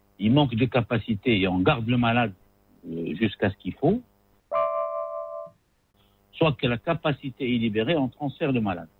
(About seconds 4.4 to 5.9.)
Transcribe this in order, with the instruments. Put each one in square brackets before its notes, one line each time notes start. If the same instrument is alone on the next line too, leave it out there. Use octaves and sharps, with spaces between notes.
[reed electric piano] D5 E5 C6 D6